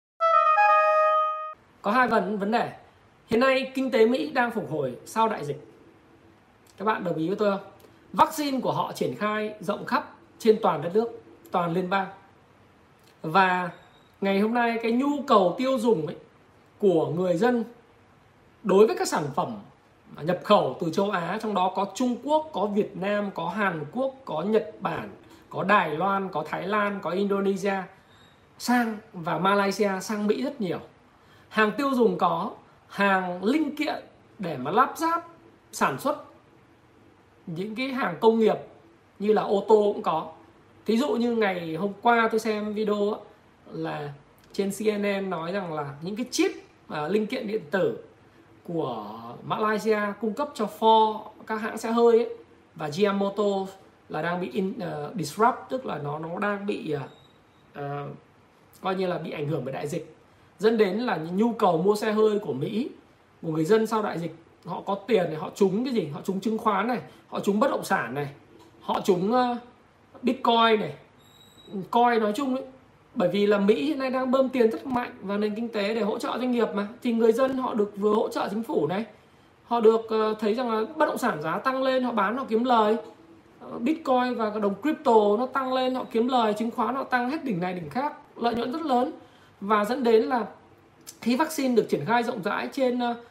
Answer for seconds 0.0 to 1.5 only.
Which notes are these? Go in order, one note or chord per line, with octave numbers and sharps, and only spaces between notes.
E5
D#5
D#5
G#5
D#5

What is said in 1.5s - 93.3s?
Có hai vấn vấn đề. Hiện nay kinh tế Mỹ đang phục hồi sau đại dịch. Các bạn đồng ý với tôi không? Vaccine của họ triển khai rộng khắp trên toàn đất nước toàn liên bang. Và ngày hôm nay cái nhu cầu tiêu dùng ấy, của người dân đối với các sản phẩm À, nhập khẩu từ châu Á trong đó có Trung Quốc, có Việt Nam, có Hàn Quốc, có Nhật Bản, có Đài Loan, có Thái Lan, có Indonesia sang và Malaysia sang Mỹ rất nhiều. Hàng tiêu dùng có, hàng linh kiện để mà lắp ráp sản xuất những cái hàng công nghiệp như là ô tô cũng có. Thí dụ như ngày hôm qua tôi xem video là trên CNN nói rằng là những cái chip uh, linh kiện điện tử của Malaysia cung cấp cho Ford các hãng xe hơi ấy, và GM Motors là đang bị in, uh, disrupt tức là nó nó đang bị uh, uh, coi như là bị ảnh hưởng bởi đại dịch. Dẫn đến là nhu cầu mua xe hơi của Mỹ của người dân sau đại dịch họ có tiền thì họ trúng cái gì? Họ trúng chứng khoán này họ trúng bất động sản này họ trúng uh, bitcoin này. Coi nói chung ấy bởi vì là Mỹ hiện nay đang bơm tiền rất mạnh vào nền kinh tế để hỗ trợ doanh nghiệp mà. Thì người dân họ được vừa hỗ trợ chính phủ này, họ được ờ, thấy rằng là bất động sản giá tăng lên, họ bán, họ kiếm lời. Ờ, Bitcoin và đồng crypto nó tăng lên, họ kiếm lời, chứng khoán họ tăng hết đỉnh này đỉnh khác, lợi nhuận rất lớn. Và dẫn đến là khi vaccine được triển khai rộng rãi trên ờ,